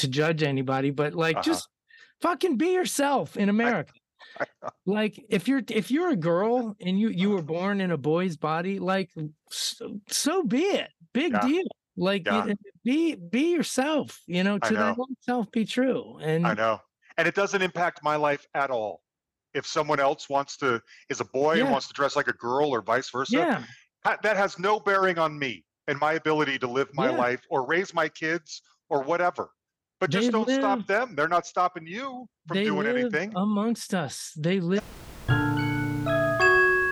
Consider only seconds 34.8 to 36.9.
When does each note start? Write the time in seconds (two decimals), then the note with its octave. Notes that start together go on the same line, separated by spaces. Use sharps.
35.29 A#2 D3 F6 G#6
35.57 F#6 C#7
36.06 E5 D#6 G#6
36.40 F#4 C#6 G#6 E7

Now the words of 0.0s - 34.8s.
to judge anybody. But like, Uh-huh. just fucking be yourself in America. Like if you're if you're a girl and you you were born in a boy's body, like so, so be it. Big Yeah. deal. Like Yeah. be be yourself. You know, to own self be true. And I know, and it doesn't impact my life at all. If someone else wants to is a boy and wants to dress like a girl or vice versa, yeah, that has no bearing on me and my ability to live my Yeah. life or raise my kids or whatever. But just They don't stop them. They're not stopping you from doing live anything. amongst us. They live